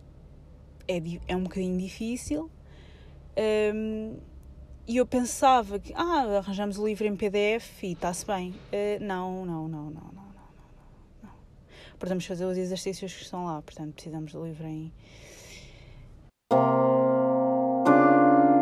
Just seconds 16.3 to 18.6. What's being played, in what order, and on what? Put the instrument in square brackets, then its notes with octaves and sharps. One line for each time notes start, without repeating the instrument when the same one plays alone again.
[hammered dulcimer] C3 A#3
C#3 D4 F4 D6